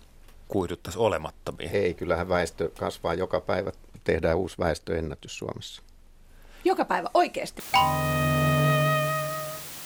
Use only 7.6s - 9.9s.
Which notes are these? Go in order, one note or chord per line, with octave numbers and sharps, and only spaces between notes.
E2 D3 D#5 G5 B5 C6